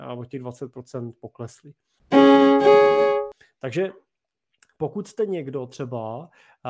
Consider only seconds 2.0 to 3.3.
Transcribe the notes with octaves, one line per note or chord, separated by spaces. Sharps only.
C#4 G#4
G#4 C#5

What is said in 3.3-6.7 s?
Takže pokud jste někdo třeba